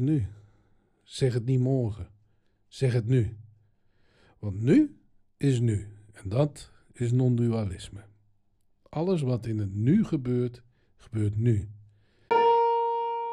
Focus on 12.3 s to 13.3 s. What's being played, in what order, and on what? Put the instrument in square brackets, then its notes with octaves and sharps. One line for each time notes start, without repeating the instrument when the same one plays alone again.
[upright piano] A#4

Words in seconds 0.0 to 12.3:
nu. Zeg het niet morgen. Zeg het nu. Want nu is nu. En dat is non-dualisme. Alles wat in het nu gebeurt, gebeurt nu.